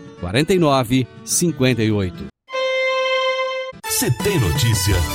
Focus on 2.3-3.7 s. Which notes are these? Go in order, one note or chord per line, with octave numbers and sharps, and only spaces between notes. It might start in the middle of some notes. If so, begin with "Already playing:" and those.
C5 C6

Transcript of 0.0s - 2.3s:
4958.